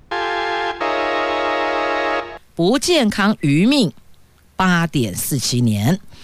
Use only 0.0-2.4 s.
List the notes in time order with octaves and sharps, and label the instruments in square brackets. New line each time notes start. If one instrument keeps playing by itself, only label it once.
[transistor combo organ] F4 G4 A4 G#5 C6
D#4 F4 G#4 A#4 C#5 E5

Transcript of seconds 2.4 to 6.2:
不健康余命八点四七年。